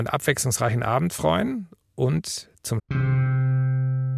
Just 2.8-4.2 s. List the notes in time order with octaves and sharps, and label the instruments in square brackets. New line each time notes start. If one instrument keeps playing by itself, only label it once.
[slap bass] C3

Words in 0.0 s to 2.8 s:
und abwechslungsreichen Abend freuen. Und zum